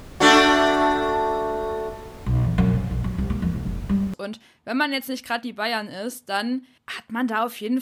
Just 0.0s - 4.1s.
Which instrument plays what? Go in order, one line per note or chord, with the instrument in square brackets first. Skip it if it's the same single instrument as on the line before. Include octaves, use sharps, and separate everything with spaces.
[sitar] A3 D4 F#4
[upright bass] B1
E2
F#2
C3
B1
F#2
C2
A#3
F2
C2
F#1
G3